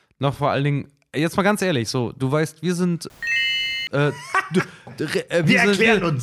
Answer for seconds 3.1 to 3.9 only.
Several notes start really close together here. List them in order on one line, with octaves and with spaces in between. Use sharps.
A#6 E7 C7 F#7